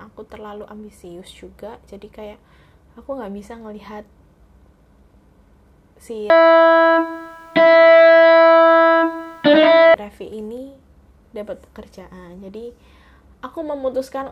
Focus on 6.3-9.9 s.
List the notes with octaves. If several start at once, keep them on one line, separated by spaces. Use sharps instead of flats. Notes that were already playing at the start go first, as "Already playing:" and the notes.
Already playing: E4
E4
D4
D#4
E4